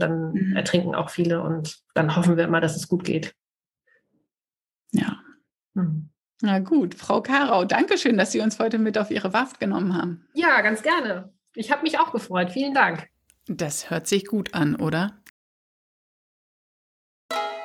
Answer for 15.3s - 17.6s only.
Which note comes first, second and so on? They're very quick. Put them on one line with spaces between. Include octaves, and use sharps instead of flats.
E5 A#4 G#4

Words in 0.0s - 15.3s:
Dann mhm. ertrinken auch viele und dann hoffen wir immer, dass es gut geht. Ja. Mhm. Na gut, Frau Karau, danke schön, dass Sie uns heute mit auf Ihre Waft genommen haben. Ja, ganz gerne. Ich habe mich auch gefreut. Vielen Dank. Das hört sich gut an, oder?